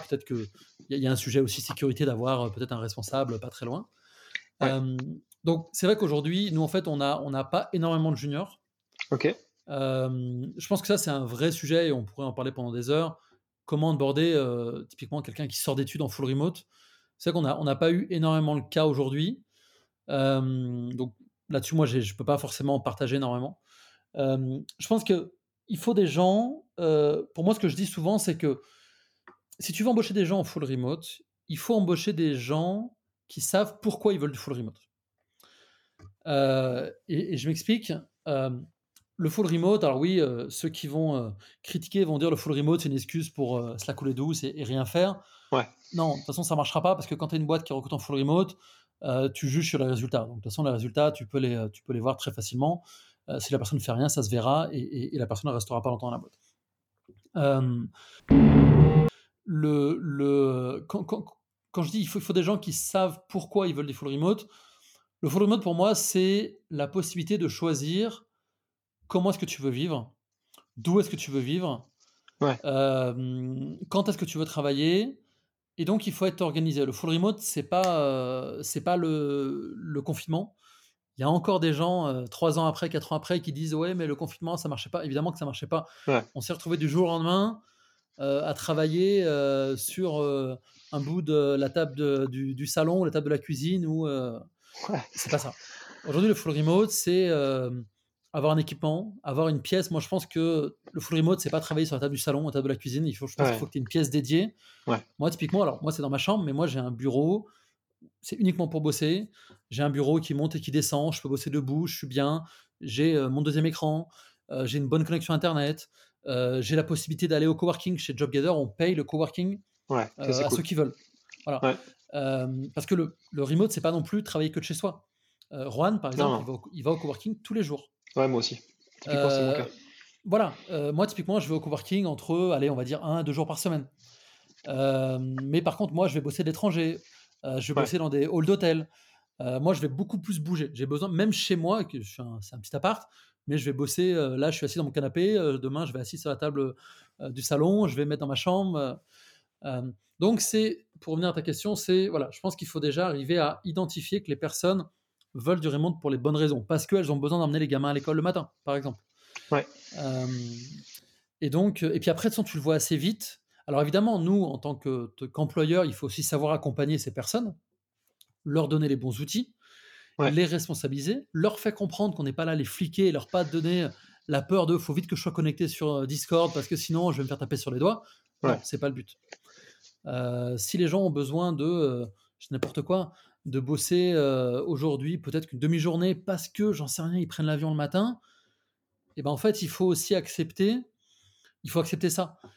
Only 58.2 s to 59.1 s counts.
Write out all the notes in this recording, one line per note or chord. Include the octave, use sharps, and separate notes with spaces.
D2 A3 C#4
D#1 D2
D#3